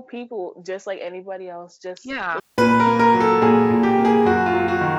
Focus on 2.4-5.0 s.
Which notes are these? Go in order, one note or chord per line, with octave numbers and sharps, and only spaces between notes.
A#2 B4
A#4
A#3
A#4
F#3
A4
A#2 G#4
A#2
G4
A#3
G#4
F#2 F#4
F4
F#3
F#4
D#3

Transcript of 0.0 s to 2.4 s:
people just like anybody else. Just Yeah.